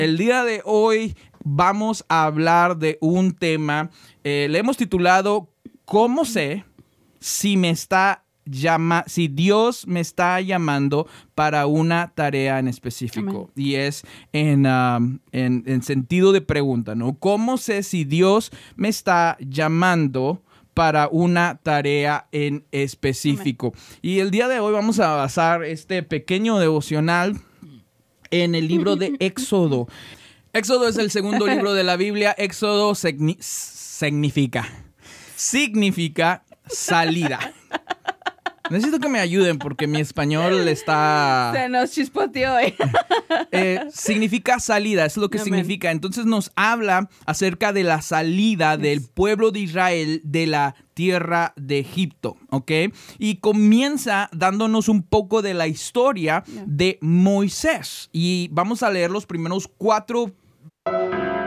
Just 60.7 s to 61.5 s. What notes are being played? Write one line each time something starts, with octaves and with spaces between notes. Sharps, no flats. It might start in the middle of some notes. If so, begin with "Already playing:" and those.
F#3 E5
C#2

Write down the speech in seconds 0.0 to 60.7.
El día de hoy vamos a hablar de un tema, eh, le hemos titulado ¿Cómo sé si me está llama, si Dios me está llamando para una tarea en específico? Amén. Y es en, um, en, en sentido de pregunta, ¿no? ¿Cómo sé si Dios me está llamando? Para una tarea en específico. Y el día de hoy vamos a basar este pequeño devocional en el libro de Éxodo. Éxodo es el segundo libro de la Biblia. Éxodo signi- significa, significa salida. Necesito que me ayuden porque mi español está... Se nos chispoteó. eh. Eh, significa salida, es lo que significa. Entonces nos habla acerca de la salida del pueblo de Israel de la tierra de Egipto, ¿ok? Y comienza dándonos un poco de la historia Yeah. de Moisés. Y vamos a leer los primeros cuatro